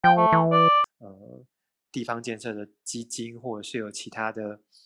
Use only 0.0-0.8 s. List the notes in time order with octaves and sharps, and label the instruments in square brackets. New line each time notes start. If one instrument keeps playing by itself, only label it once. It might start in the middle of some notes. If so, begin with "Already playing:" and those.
[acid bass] F3 [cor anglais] G5
[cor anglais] A3
[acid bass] E3
[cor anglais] D5